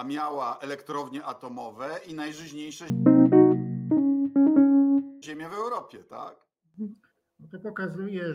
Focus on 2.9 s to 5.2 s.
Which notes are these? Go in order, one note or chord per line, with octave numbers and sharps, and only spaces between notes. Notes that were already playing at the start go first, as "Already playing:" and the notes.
Already playing: C3 F#3 A#3
C4 D#4
D#4 F#4
D#4
C#4
C#4
D#4
C#4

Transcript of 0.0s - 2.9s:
miała elektrownie atomowe i najżyźniejsze